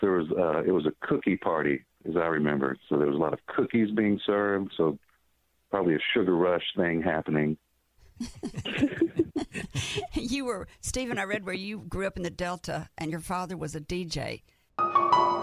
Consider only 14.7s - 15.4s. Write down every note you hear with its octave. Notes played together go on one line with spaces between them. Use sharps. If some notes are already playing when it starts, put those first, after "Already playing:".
D#6
C#6
B5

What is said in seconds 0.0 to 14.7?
There was uh, it was a cookie party, as I remember. So there was a lot of cookies being served. So probably a sugar rush thing happening. you were Stephen. I read where you grew up in the Delta, and your father was a DJ.